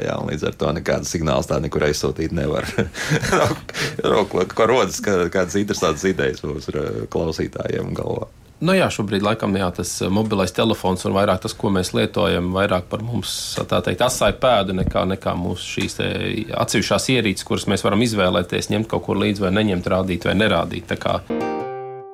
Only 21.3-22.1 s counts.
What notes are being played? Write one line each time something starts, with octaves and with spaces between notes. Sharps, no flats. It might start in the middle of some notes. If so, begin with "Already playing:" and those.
Already playing: F3 A#3 D#4
G4
C3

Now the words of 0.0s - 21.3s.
Jā, un līdz ar to nekādas signāls tā nekur aizsūtīt nevar. Ko ko rodas, ka kādas interesantas idejas mūsu eh, klausītājiem galvā. Nu jā, šobrīd laikam jā, tas eh, mobilais telefons un vairāk tas, ko mēs lietojam, vairāk par mums teikt asāju pēdu nekā, nekā mūsu šīs te atsevišķās ierīces, kuras mēs varam izvēlēties, ņemt kaut kur līdzi vai neņemt, rādīt vai nerādīt.